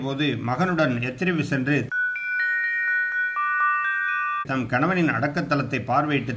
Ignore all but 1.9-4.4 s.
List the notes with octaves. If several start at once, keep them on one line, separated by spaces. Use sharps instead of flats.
F#6
D7
A#6
A#6
F#6
F#6
D6
D6
G6
D#7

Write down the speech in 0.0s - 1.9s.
போது மகனுடன் எத்திரிவு சென்று